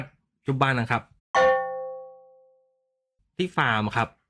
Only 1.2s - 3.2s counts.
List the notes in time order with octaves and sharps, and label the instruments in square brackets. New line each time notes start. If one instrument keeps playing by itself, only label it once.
[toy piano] C5 E5 G5 C#6